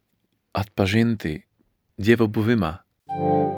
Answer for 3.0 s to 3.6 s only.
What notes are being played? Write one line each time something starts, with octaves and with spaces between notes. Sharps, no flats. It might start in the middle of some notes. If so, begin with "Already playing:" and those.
G2 D3 F3 G5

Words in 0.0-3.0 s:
atpažinti Dievo buvimą.